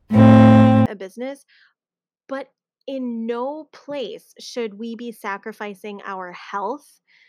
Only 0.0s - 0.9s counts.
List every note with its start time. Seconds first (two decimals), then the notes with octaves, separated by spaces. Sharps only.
0.11 A2 C4